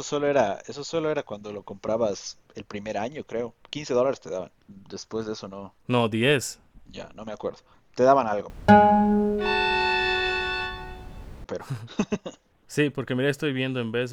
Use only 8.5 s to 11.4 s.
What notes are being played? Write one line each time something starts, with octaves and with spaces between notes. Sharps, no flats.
G#3
F#4 A5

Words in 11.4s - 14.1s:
pero. Sí, porque mira, estoy viendo en Best